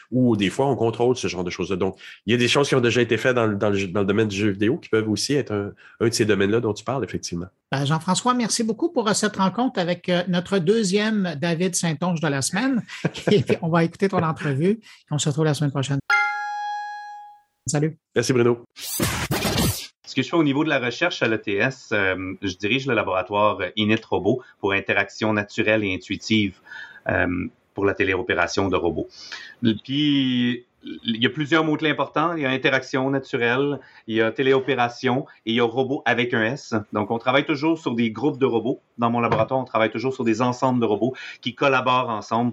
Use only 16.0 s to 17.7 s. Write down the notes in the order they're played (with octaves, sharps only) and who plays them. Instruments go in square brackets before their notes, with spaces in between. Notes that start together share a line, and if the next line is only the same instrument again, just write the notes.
[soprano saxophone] G#5 [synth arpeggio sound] F6 G#6 C7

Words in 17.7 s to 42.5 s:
Salut. Merci, Bruno. Ce que je fais au niveau de la recherche à l'ETS, euh, je dirige le laboratoire Init Robot pour interaction naturelle et intuitive pour la téléopération de robots. Puis il y a plusieurs mots-clés importants. Il y a interaction naturelle, il y a téléopération et il y a robot avec un S. Donc, on travaille toujours sur des groupes de robots. Dans mon laboratoire, on travaille toujours sur des ensembles de robots qui collaborent ensemble